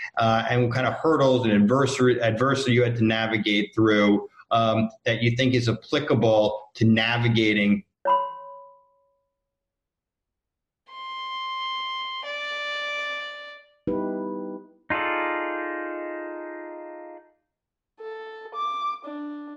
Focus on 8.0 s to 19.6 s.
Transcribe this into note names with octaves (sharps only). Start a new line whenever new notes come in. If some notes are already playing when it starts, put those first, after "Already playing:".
C#5 B5 C6
C6
D5
G3 B3 D#4 E4 G4 B4
D#4 F4 G#4 A4 D5
A4
D6
D4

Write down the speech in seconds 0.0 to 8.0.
uh, and what kind of hurdles and adversity, you had to navigate through um, that you think is applicable to navigating